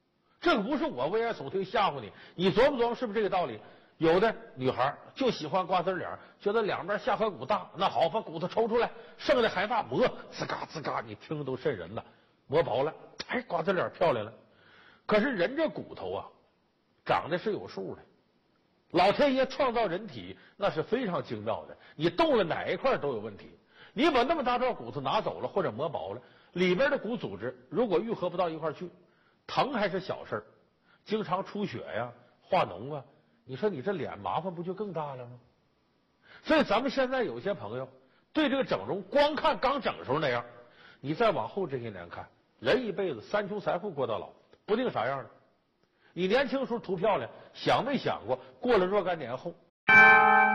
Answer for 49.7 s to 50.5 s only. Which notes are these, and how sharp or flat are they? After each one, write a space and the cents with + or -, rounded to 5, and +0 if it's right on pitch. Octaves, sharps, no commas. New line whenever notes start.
G#3 +20 A4 +0 G5 -20